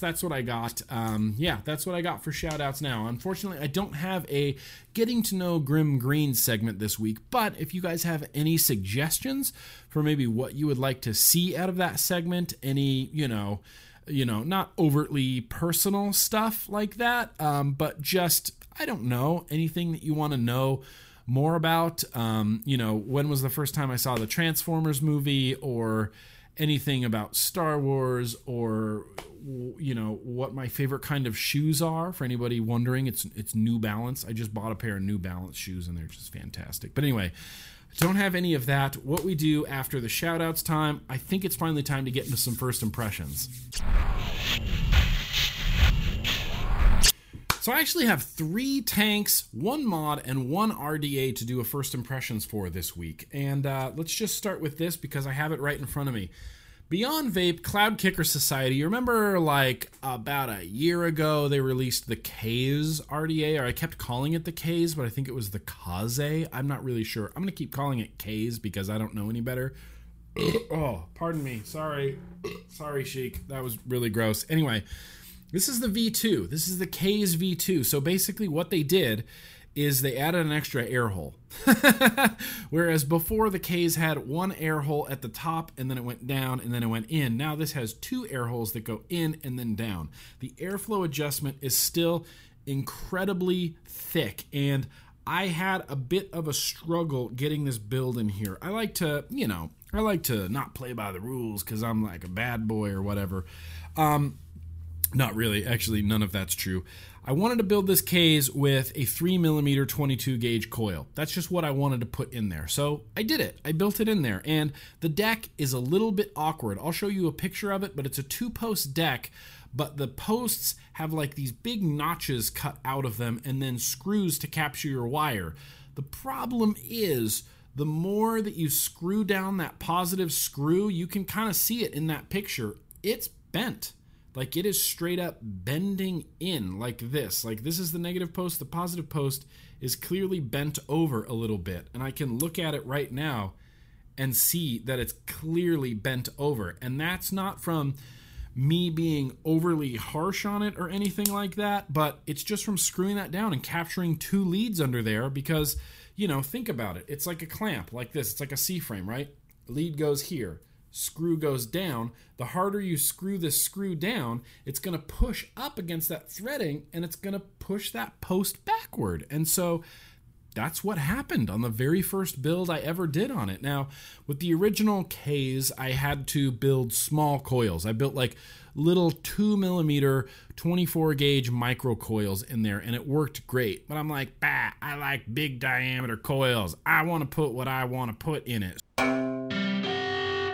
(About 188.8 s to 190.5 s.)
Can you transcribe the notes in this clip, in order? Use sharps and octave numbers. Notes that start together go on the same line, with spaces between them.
C3
G3
G4 F#5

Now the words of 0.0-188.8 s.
That's what I got. Um, yeah, that's what I got for shout outs now. Unfortunately, I don't have a getting to know Grimm Green segment this week, but if you guys have any suggestions for maybe what you would like to see out of that segment, any, you know, you know, not overtly personal stuff like that, um, but just, I don't know, anything that you want to know more about. Um, you know, when was the first time I saw the Transformers movie or anything about Star Wars or you know what my favorite kind of shoes are for anybody wondering. It's it's New Balance. I just bought a pair of New Balance shoes and they're just fantastic. But anyway don't have any of that. What we do after the shoutouts time, I think it's finally time to get into some first impressions. So I actually have three tanks, one mod, and one RDA to do a first impressions for this week. And uh, let's just start with this because I have it right in front of me. Beyond Vape, Cloud Kicker Society. You remember, like about a year ago, they released the Kaze RDA, or I kept calling it the Kaze, but I think it was the Kaze. I'm not really sure. I'm gonna keep calling it Kaze because I don't know any better. oh, pardon me. Sorry, sorry, Sheik. That was really gross. Anyway, this is the V2. This is the Kaze V2. So basically, what they did is they added an extra air hole. Whereas before the K's had one air hole at the top and then it went down and then it went in. Now this has two air holes that go in and then down. The airflow adjustment is still incredibly thick and I had a bit of a struggle getting this build in here. I like to, you know, I like to not play by the rules because I'm like a bad boy or whatever. Um, not really. Actually, none of that's true. I wanted to build this case with a 3mm 22 gauge coil. That's just what I wanted to put in there. So I did it. I built it in there. And the deck is a little bit awkward. I'll show you a picture of it, but it's a two post deck. But the posts have like these big notches cut out of them and then screws to capture your wire. The problem is the more that you screw down that positive screw, you can kind of see it in that picture. It's bent like it is straight up bending in like this. Like this is the negative post. The positive post is clearly bent over a little bit. And I can look at it right now and see that it's clearly bent over. And that's not from me being overly harsh on it or anything like that, but it's just from screwing that down and capturing two leads under there because, you know, think about it. It's like a clamp like this. It's like a C frame, right? Lead goes here screw goes down, the harder you screw this screw down, it's going to push up against that threading and it's going to push that post backward. And so that's what happened on the very first build I ever did on it. Now, with the original Kaze, I had to build small coils. I built like little 2 millimeter 24 gauge micro coils in there, and it worked great. But I'm like, bah, I like big diameter coils. I want to put what I want to put in it.